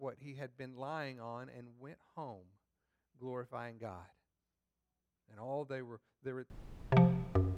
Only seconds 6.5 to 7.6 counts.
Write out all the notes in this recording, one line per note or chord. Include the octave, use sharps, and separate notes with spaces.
C3 F3
F#2